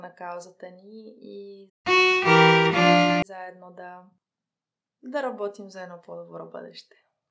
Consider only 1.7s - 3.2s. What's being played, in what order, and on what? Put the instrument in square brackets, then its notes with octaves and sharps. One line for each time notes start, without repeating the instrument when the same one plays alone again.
[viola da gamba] F#4
E3 G4 A#4
F3 D4 F4